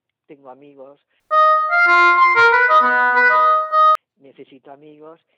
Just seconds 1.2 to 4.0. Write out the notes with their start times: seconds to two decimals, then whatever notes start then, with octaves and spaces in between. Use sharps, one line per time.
1.32 D#5
1.71 F5
1.87 F4
2.17 C6
2.36 A#4
2.53 B4
2.69 D#5
2.83 B3
3.16 B4
3.30 D#5
3.72 D#5